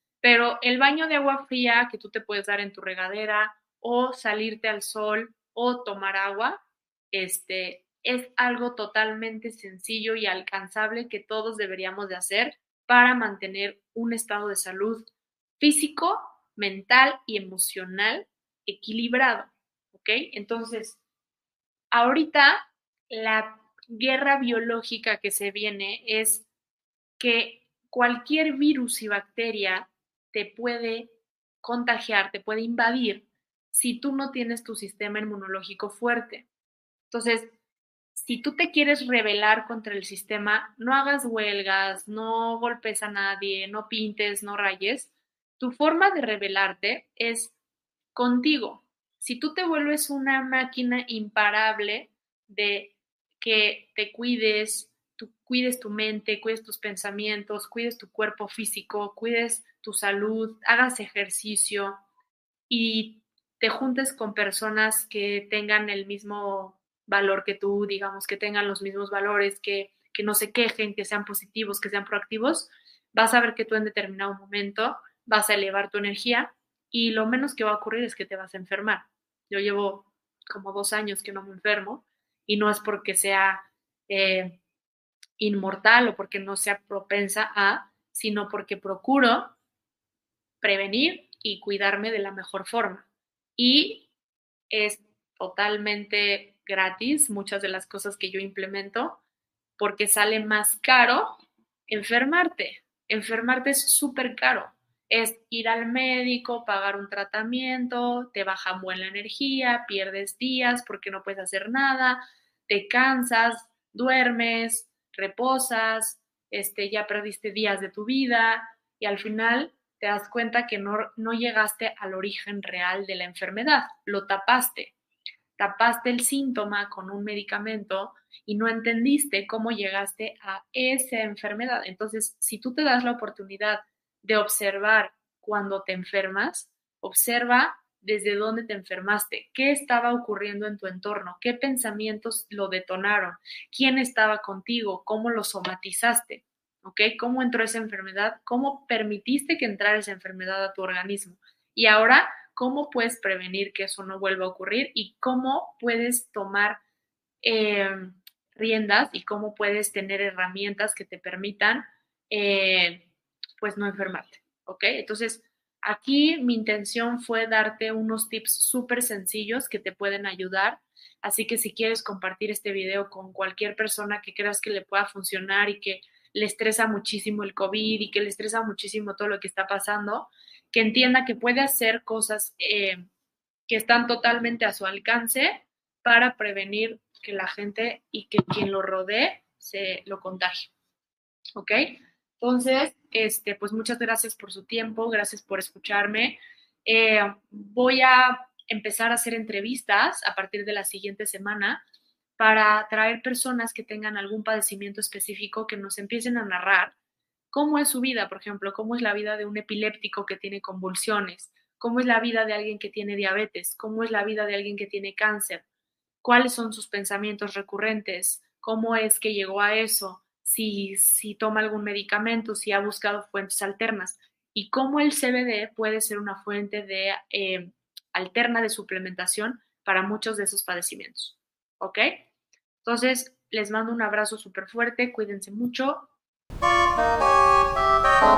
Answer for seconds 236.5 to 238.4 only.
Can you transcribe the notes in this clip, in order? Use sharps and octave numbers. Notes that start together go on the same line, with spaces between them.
F4 D5 C#6
A#3 D#4
G4 C#5 G#5
G4 E5
C#5 D#5 G5
G#3 A3 C4 D4